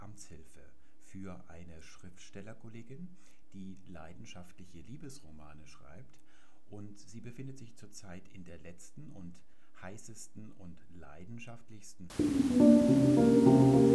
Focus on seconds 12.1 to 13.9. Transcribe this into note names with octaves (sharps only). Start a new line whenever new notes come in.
D4
C#4
C4
B3
A#3 D4
C#4
C3
D4
A#3
C#4
C3 C#4
A#3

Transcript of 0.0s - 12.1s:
Amtshilfe für eine Schriftstellerkollegin, die leidenschaftliche Liebesromane schreibt und sie befindet sich zurzeit in der letzten und heißesten und leidenschaftlichsten